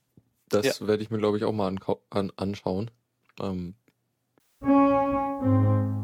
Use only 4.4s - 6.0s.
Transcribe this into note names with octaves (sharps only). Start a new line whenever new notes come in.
C#4
G#2 C4